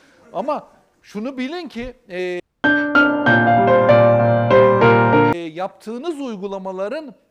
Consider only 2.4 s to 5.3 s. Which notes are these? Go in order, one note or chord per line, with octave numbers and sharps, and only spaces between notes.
D4 G6
D4 F6
A#2 G6
F5
G3
C5
A#2 D5
A#2
G3 C5
A#2 A#4
D3 A#4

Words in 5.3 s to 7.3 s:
yaptığınız uygulamaların